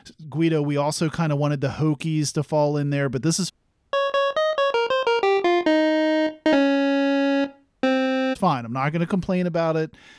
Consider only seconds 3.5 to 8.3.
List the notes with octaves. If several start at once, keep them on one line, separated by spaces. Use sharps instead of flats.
C#5
C#5
D#5
C#5
A#4
C5
A#4
G4
F4
D#4
D#4
C#4
C4